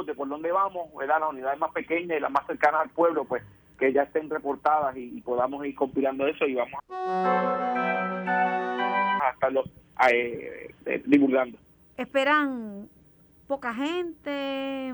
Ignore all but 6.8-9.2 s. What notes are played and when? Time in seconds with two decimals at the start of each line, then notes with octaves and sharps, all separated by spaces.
6.90 F#4
7.07 F#3
7.24 B3 A4 C5
7.42 B3
7.58 B3
7.75 F#3 E5 G5
7.93 F#3
8.10 F#3
8.26 B3 F#5 A5
8.44 F#4
8.61 B3
8.78 G3 G5 B5
8.95 G3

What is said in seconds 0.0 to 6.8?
de por dónde vamos, ¿verdad? Las unidades más pequeñas y las más cercanas al pueblo, pues que ya estén reportadas y, podamos ir compilando eso y vamos